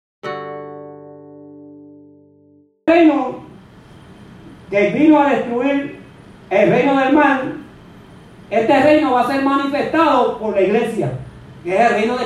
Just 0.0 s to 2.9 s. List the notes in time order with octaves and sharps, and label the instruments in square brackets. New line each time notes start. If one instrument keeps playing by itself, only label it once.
[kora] G2 D3 F#4